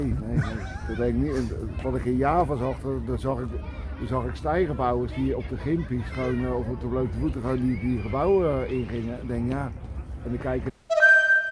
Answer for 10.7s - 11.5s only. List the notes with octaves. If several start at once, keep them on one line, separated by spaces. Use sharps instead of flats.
E5
D#5
G6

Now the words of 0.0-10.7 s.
nee, nee. Dat denk ik niet. Wat ik in Java zag, dan zag ik, zag ik stijgenbouwers die op de gimpies gewoon, eh, of op de blote voeten gewoon die, die gebouwen eh, ingingen. Ik denk ja, en dan kijken